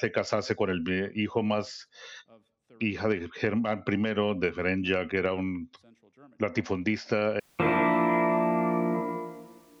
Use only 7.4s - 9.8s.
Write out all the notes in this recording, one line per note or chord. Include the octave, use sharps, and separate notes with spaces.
F3 A#3 D4 E4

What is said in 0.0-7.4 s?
se casase con el hijo más hija de Germán I de Ferengia, que era un latifundista